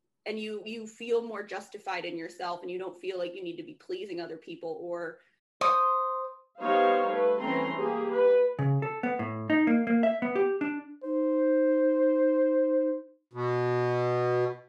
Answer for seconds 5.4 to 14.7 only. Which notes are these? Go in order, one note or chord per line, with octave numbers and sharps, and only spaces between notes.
C5 D#6
G3 B3 D#4 C5 C#5 F5
A3 B4
E3 A3 C4 C#4 A#5 C6
A#3 G4 G#4
B4
C#3
A4
B3
A2
D#4
A#3
A#3
E5
B3
G4
D4
D#4 C5
B2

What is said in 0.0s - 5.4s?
And you you feel more justified in yourself and you don't feel like you need to be pleasing other people or